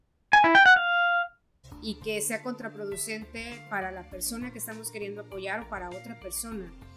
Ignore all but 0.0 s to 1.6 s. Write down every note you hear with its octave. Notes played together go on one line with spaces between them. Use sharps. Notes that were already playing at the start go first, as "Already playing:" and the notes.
G#5
E4
G5
F#5
F5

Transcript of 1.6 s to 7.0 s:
y que sea contraproducente para la persona que estamos queriendo apoyar o para otra persona.